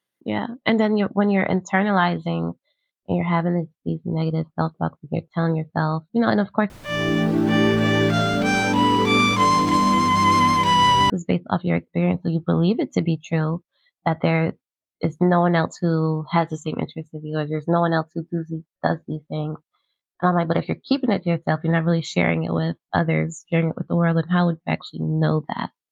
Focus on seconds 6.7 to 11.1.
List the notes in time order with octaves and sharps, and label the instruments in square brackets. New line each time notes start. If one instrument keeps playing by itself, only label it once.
[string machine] A2 E3 A3 D4 G4 [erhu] D5
[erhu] D5
D5
[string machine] A2 G3 B3 D4 A4 [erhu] F5
[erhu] G5
B5
D6
[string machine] G2 E3 G3 B3 [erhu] C6
[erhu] C6
[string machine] E2 C3 G3 D4 G4 [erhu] B5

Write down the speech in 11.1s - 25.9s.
it's based off your experience, so you believe it to be true that there is no one else who has the same interests as you, or there's no one else who does these, does these things. And I'm like, but if you're keeping it to yourself, you're not really sharing it with others, sharing it with the world, and how would you actually know that?